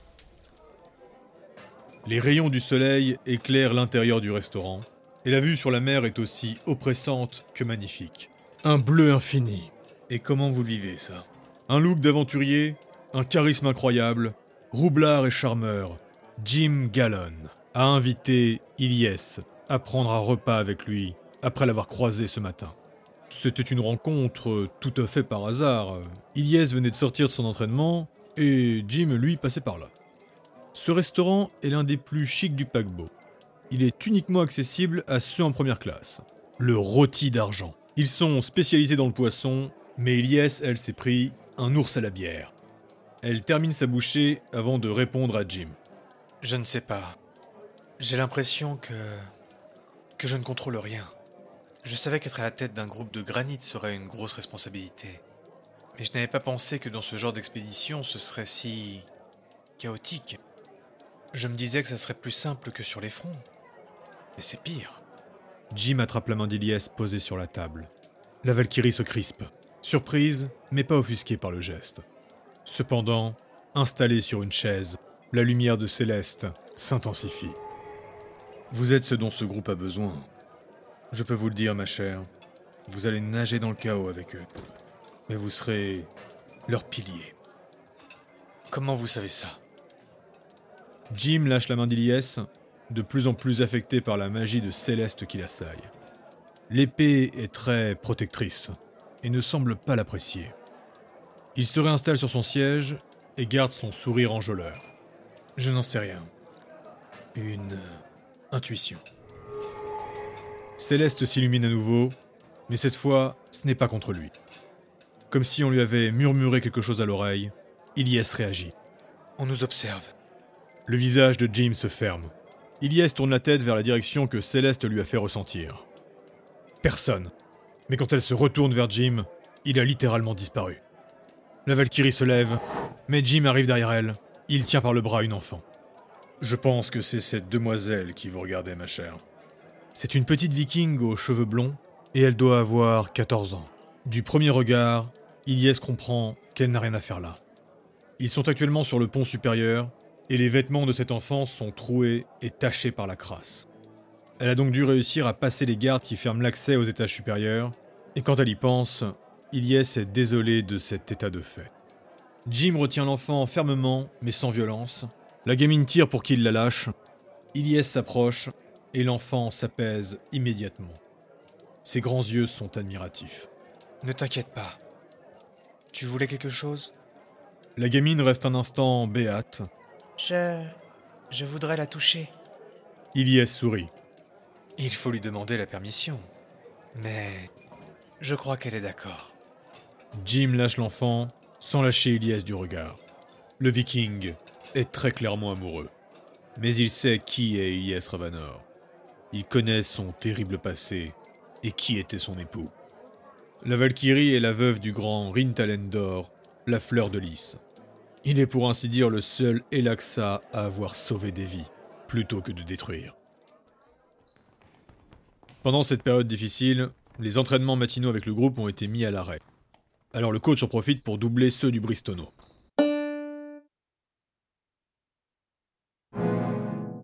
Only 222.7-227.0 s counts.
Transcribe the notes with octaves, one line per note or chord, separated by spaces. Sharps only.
D4
A#2 C#3 E3 F3 G#3 B3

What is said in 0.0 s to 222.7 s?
Les rayons du soleil éclairent l'intérieur du restaurant, et la vue sur la mer est aussi oppressante que magnifique. Un bleu infini. Et comment vous le vivez ça? Un look d'aventurier, un charisme incroyable, roublard et charmeur, Jim Gallon a invité Ilyes à prendre un repas avec lui après l'avoir croisé ce matin. C'était une rencontre tout à fait par hasard. Ilyes venait de sortir de son entraînement et Jim, lui, passait par là. Ce restaurant est l'un des plus chics du paquebot. Il est uniquement accessible à ceux en première classe. Le rôti d'argent. Ils sont spécialisés dans le poisson, mais Ilyes, elle, s'est pris un ours à la bière. Elle termine sa bouchée avant de répondre à Jim. Je ne sais pas. J'ai l'impression que. que je ne contrôle rien. Je savais qu'être à la tête d'un groupe de granit serait une grosse responsabilité. Mais je n'avais pas pensé que dans ce genre d'expédition, ce serait si. chaotique. Je me disais que ça serait plus simple que sur les fronts. Mais c'est pire. Jim attrape la main d'Ilyes posée sur la table. La Valkyrie se crispe. Surprise, mais pas offusquée par le geste. Cependant, installée sur une chaise, la lumière de Céleste s'intensifie. Vous êtes ce dont ce groupe a besoin. Je peux vous le dire, ma chère. Vous allez nager dans le chaos avec eux. Mais vous serez leur pilier. Comment vous savez ça? Jim lâche la main d'Iliès, de plus en plus affecté par la magie de Céleste qui l'assaille. L'épée est très protectrice et ne semble pas l'apprécier. Il se réinstalle sur son siège et garde son sourire enjôleur. Je n'en sais rien. Une euh, intuition. Céleste s'illumine à nouveau, mais cette fois, ce n'est pas contre lui. Comme si on lui avait murmuré quelque chose à l'oreille, Ilyes réagit. On nous observe. Le visage de Jim se ferme. Ilyes tourne la tête vers la direction que Céleste lui a fait ressentir. Personne. Mais quand elle se retourne vers Jim, il a littéralement disparu. La Valkyrie se lève, mais Jim arrive derrière elle. Il tient par le bras une enfant. Je pense que c'est cette demoiselle qui vous regardait, ma chère. C'est une petite viking aux cheveux blonds, et elle doit avoir 14 ans. Du premier regard, Ilyes comprend qu'elle n'a rien à faire là. Ils sont actuellement sur le pont supérieur, et les vêtements de cet enfant sont troués et tachés par la crasse. Elle a donc dû réussir à passer les gardes qui ferment l'accès aux étages supérieurs, et quand elle y pense, Ilyes est désolé de cet état de fait. Jim retient l'enfant fermement, mais sans violence. La gamine tire pour qu'il la lâche. Ilyes s'approche, et l'enfant s'apaise immédiatement. Ses grands yeux sont admiratifs. Ne t'inquiète pas. Tu voulais quelque chose? La gamine reste un instant béate. Je. Je voudrais la toucher. Ilyes sourit. Il faut lui demander la permission. Mais. Je crois qu'elle est d'accord. Jim lâche l'enfant sans lâcher Ilyes du regard. Le viking est très clairement amoureux. Mais il sait qui est Ilyes Ravanor. Il connaît son terrible passé et qui était son époux. La Valkyrie est la veuve du grand Rintalendor, la fleur de lys. Il est pour ainsi dire le seul Elaxa à avoir sauvé des vies, plutôt que de détruire. Pendant cette période difficile, les entraînements matinaux avec le groupe ont été mis à l'arrêt. Alors le coach en profite pour doubler ceux du Bristono.